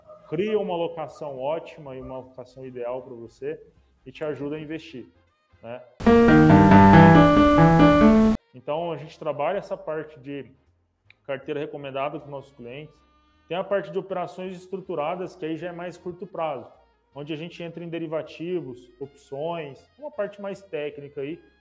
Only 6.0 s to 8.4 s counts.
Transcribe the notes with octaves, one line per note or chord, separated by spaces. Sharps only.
A#3
D#3
G2
G2
E3
D4
D4
E3
D4
A3